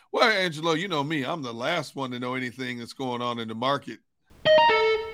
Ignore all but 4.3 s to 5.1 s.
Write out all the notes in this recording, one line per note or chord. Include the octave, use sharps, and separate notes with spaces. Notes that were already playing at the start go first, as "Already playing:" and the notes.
D#5
A#5
A4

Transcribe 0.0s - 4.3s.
"Well, Angelo, you know me. I'm the last one to know anything that's going on in the market."